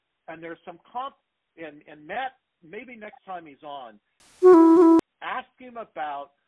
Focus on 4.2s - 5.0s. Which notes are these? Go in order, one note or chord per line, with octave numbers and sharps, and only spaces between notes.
F#4
E4
F#4
E4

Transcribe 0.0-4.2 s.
And there's some comp. And, and Matt, maybe next time he's on,